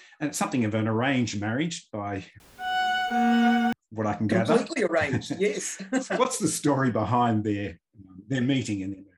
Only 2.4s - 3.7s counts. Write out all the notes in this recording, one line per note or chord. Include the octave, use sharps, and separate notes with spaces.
F#5
A#3 F#5